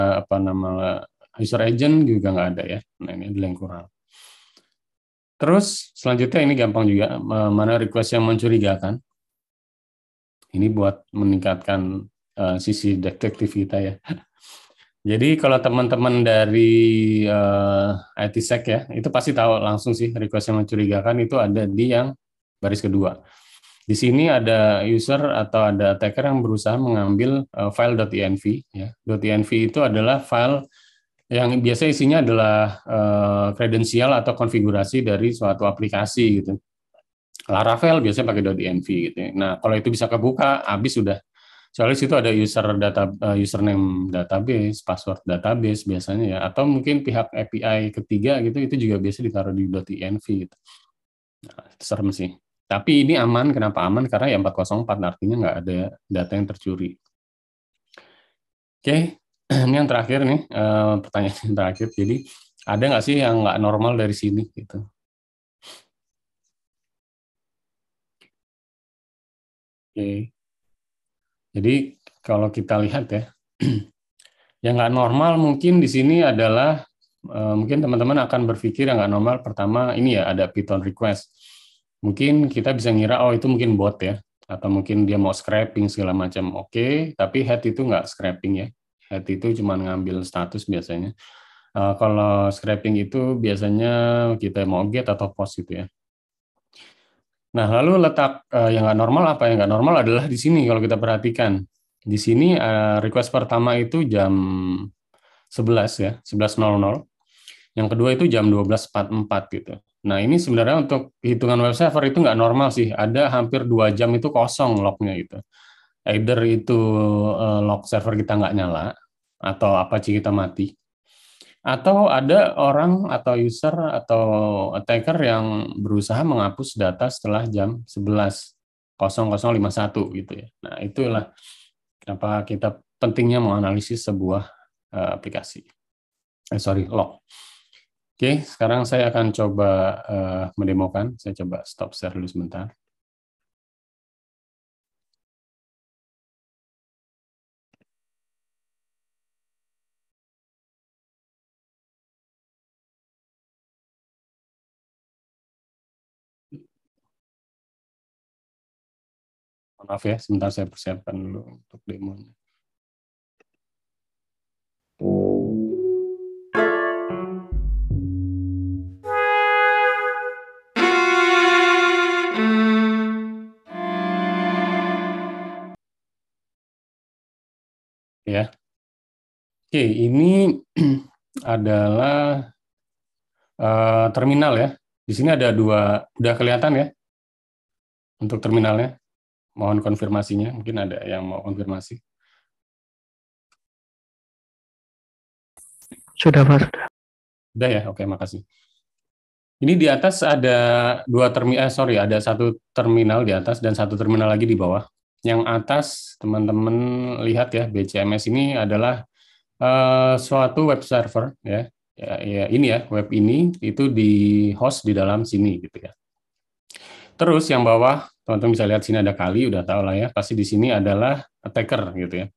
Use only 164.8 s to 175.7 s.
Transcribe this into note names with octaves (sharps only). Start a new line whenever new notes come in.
G1
A2
F#4
F4 A4 C#5 D5 E5
F#3
G1
F#2
G#4 B4
F4 F#4
A3
F#3 G#3 D4 E4 F4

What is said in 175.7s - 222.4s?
Ya. Oke, ini adalah uh, terminal ya. Di sini ada dua, udah kelihatan ya untuk terminalnya. Mohon konfirmasinya, mungkin ada yang mau konfirmasi. Sudah, Pak. Sudah. Sudah ya, oke, makasih. Ini di atas ada dua terminal, eh, sorry, ada satu terminal di atas dan satu terminal lagi di bawah. yang atas teman-teman lihat ya BCMS ini adalah uh, suatu web server ya. ya. Ya ini ya web ini itu di host di dalam sini gitu ya. Terus yang bawah teman-teman bisa lihat sini ada kali udah tahu lah ya pasti di sini adalah attacker gitu ya.